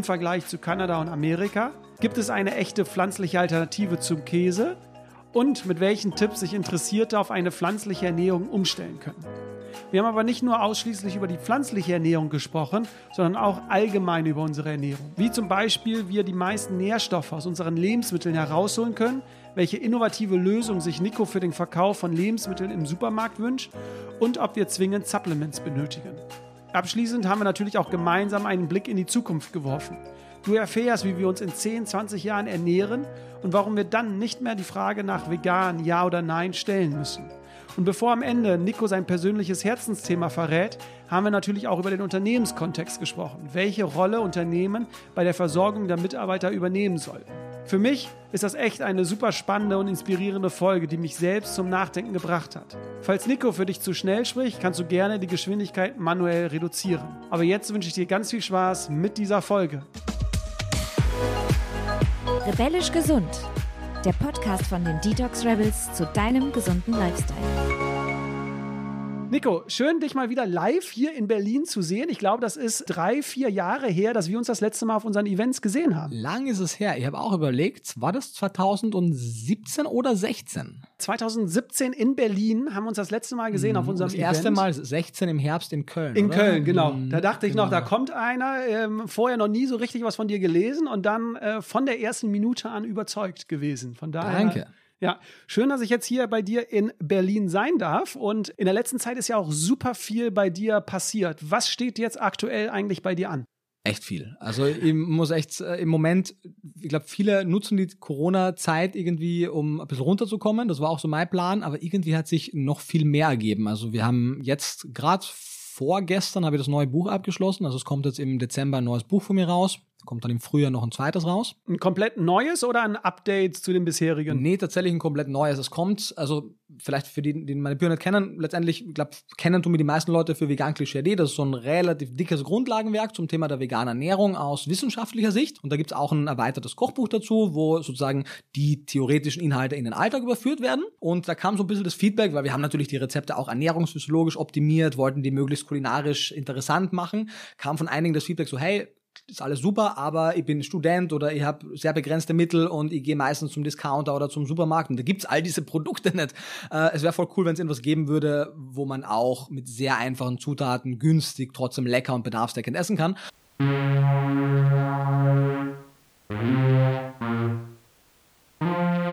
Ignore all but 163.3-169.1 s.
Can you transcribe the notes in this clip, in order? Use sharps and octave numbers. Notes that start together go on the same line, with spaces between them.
C#3
G#2
A#2
C3
A#2
D#3
F3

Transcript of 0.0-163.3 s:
Vergleich zu Kanada und Amerika. Gibt es eine echte pflanzliche Alternative zum Käse? Und mit welchen Tipps sich Interessierte auf eine pflanzliche Ernährung umstellen können. Wir haben aber nicht nur ausschließlich über die pflanzliche Ernährung gesprochen, sondern auch allgemein über unsere Ernährung. Wie zum Beispiel wir die meisten Nährstoffe aus unseren Lebensmitteln herausholen können, welche innovative Lösung sich Nico für den Verkauf von Lebensmitteln im Supermarkt wünscht und ob wir zwingend Supplements benötigen. Abschließend haben wir natürlich auch gemeinsam einen Blick in die Zukunft geworfen. Du erfährst, wie wir uns in 10, 20 Jahren ernähren und warum wir dann nicht mehr die Frage nach vegan, ja oder nein stellen müssen. Und bevor am Ende Nico sein persönliches Herzensthema verrät, haben wir natürlich auch über den Unternehmenskontext gesprochen, welche Rolle Unternehmen bei der Versorgung der Mitarbeiter übernehmen sollten. Für mich ist das echt eine super spannende und inspirierende Folge, die mich selbst zum Nachdenken gebracht hat. Falls Nico für dich zu schnell spricht, kannst du gerne die Geschwindigkeit manuell reduzieren. Aber jetzt wünsche ich dir ganz viel Spaß mit dieser Folge. Rebellisch gesund der Podcast von den Detox Rebels zu deinem gesunden Lifestyle. Nico, schön, dich mal wieder live hier in Berlin zu sehen. Ich glaube, das ist drei, vier Jahre her, dass wir uns das letzte Mal auf unseren Events gesehen haben. Lang ist es her. Ich habe auch überlegt, war das 2017 oder 16? 2017 in Berlin haben wir uns das letzte Mal gesehen auf unserem Event. Das erste Mal 16 im Herbst in Köln. In oder? Köln, genau. Mhm, Da dachte ich genau. noch, da kommt einer, ähm, vorher noch nie so richtig was von dir gelesen und dann äh, von der ersten Minute an überzeugt gewesen. Von daher. Danke. Ja, schön, dass ich jetzt hier bei dir in Berlin sein darf. Und in der letzten Zeit ist ja auch super viel bei dir passiert. Was steht jetzt aktuell eigentlich bei dir an? Echt viel. Also ich muss echt äh, im Moment, ich glaube, viele nutzen die Corona-Zeit irgendwie, um ein bisschen runterzukommen. Das war auch so mein Plan, aber irgendwie hat sich noch viel mehr ergeben. Also wir haben jetzt gerade vorgestern habe ich das neue Buch abgeschlossen. Also es kommt jetzt im Dezember ein neues Buch von mir raus. Kommt dann im Frühjahr noch ein zweites raus. Ein komplett neues oder ein Update zu dem bisherigen? Nee, tatsächlich ein komplett neues. Es kommt, also vielleicht für die, die meine Bücher nicht kennen, letztendlich, ich glaube, kennen tun mir die meisten Leute für Vegan Klischee.de. Das ist so ein relativ dickes Grundlagenwerk zum Thema der veganen Ernährung aus wissenschaftlicher Sicht. Und da gibt's auch ein erweitertes Kochbuch dazu, wo sozusagen die theoretischen Inhalte in den Alltag überführt werden. Und da kam so ein bisschen das Feedback, weil wir haben natürlich die Rezepte auch ernährungsphysiologisch optimiert, wollten die möglichst kulinarisch interessant machen, kam von einigen das Feedback so, hey, ist alles super, aber ich bin Student oder ich habe sehr begrenzte Mittel und ich gehe meistens zum Discounter oder zum Supermarkt und da gibt's all diese Produkte nicht. Äh, es wäre voll cool, wenn es irgendwas geben würde, wo man auch mit sehr einfachen Zutaten günstig trotzdem lecker und bedarfsdeckend essen kann.